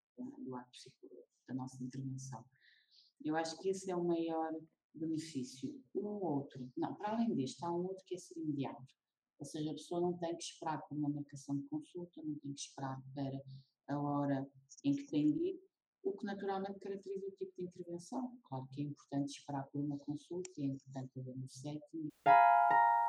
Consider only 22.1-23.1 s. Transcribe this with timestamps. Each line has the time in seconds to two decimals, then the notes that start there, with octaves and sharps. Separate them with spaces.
22.26 F5 G#5 A#5 B5
22.71 A#5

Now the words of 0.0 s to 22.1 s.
do ato da nossa intervenção. Eu acho que esse é o maior benefício. Um outro, não, para além deste, há um outro que é ser imediato. Ou seja, a pessoa não tem que esperar por uma marcação de consulta, não tem que esperar para a hora em que tem de ir, o que naturalmente caracteriza o tipo de intervenção. Claro que é importante esperar por uma consulta e é importante haver um setting e